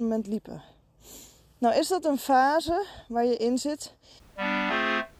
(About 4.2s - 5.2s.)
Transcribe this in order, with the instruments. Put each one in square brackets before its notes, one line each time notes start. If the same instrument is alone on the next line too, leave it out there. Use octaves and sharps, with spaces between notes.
[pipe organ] G3 B3 D4
A3 C4 F4 G#4 C5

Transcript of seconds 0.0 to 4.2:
moment liepen. Nou is dat een fase waar je in zit.